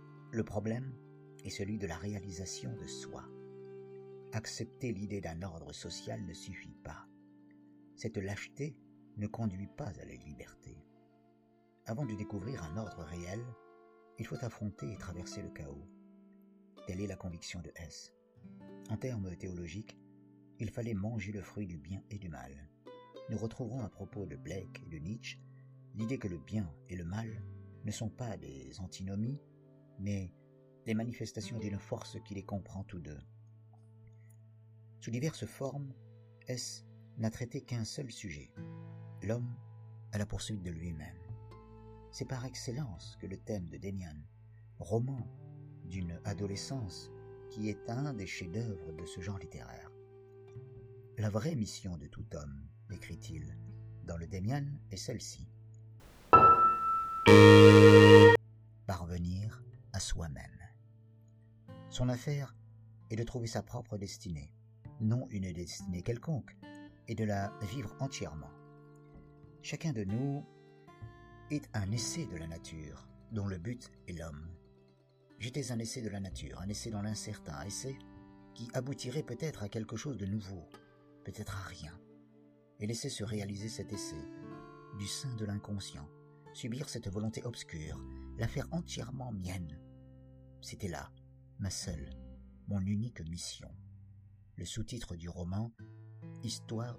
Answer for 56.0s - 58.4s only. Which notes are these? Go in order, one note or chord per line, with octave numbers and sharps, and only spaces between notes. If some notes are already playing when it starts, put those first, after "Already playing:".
E6
G#2 A#4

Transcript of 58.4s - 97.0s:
parvenir à soi-même. Son affaire est de trouver sa propre destinée, non une destinée quelconque, et de la vivre entièrement. Chacun de nous est un essai de la nature, dont le but est l'homme. J'étais un essai de la nature, un essai dans l'incertain, un essai qui aboutirait peut-être à quelque chose de nouveau, peut-être à rien, et laisser se réaliser cet essai, du sein de l'inconscient, subir cette volonté obscure, la faire entièrement mienne. C'était là, ma seule, mon unique mission. le sous-titre du roman Histoire